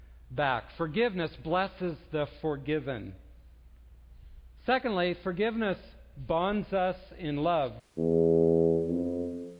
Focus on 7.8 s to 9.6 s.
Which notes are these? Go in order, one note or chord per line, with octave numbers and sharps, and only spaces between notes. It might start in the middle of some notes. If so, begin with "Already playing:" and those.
E2
F2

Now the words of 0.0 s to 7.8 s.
back. Forgiveness blesses the forgiven. Secondly, forgiveness bonds us in love.